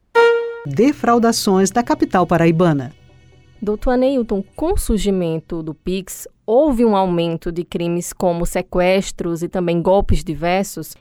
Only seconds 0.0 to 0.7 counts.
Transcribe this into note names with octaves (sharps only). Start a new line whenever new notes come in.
A#4